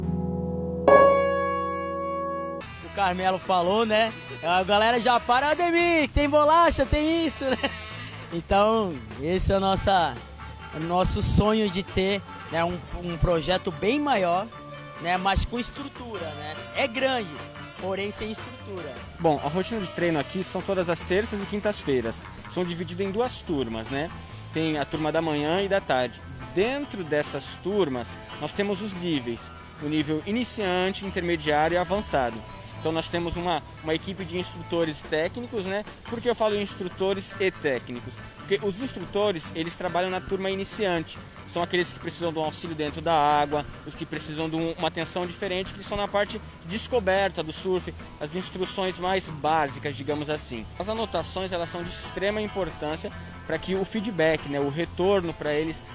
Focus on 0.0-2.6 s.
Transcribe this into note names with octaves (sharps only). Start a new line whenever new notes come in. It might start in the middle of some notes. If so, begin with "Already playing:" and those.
Already playing: E2 C#3 F#3
C#5